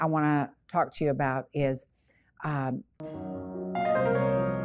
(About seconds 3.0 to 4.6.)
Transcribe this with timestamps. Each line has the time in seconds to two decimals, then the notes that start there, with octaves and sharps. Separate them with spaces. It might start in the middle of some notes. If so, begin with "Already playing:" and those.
Already playing: D#3
3.14 F#2
3.34 F#2
3.54 F#3
3.75 A#2 F5
3.85 D#5
3.95 C2 C5
4.05 A#4
4.15 C2 C#5
4.36 F3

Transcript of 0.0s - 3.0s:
I want to talk to you about is um,